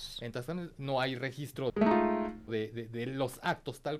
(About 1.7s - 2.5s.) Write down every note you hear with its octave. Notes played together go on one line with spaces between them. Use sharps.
G#3 A3 D#4 F4